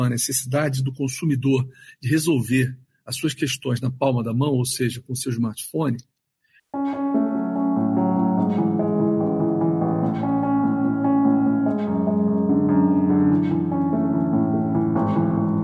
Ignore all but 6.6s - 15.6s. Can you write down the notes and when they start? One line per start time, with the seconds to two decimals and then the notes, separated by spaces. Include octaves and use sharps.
6.74 C#4
6.93 C#4
7.14 A3
7.35 F#3
7.55 C#4
7.76 A2
7.97 F#3
8.17 A2
8.37 G#2
8.58 E3
8.79 G#3
9.00 E3
9.20 A1
9.40 E3
9.61 E3
9.81 A1
10.02 A2
10.23 C#4
10.43 C#4
10.64 A2
10.84 A2
11.04 C#4
11.25 A2
11.46 A2
11.66 G#3
11.87 F#2
12.07 G#3
12.28 F#2
12.49 D3
12.69 F#2
12.89 F#1
13.10 D3
13.31 E3
13.51 E3
13.72 C#4
13.93 A3
14.13 E3
14.33 A2
14.53 A3
14.75 E3
14.95 G#1
15.16 E3
15.37 G#1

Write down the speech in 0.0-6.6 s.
a necessidade do consumidor de resolver as suas questões na palma da mão, ou seja, com o seu smartphone,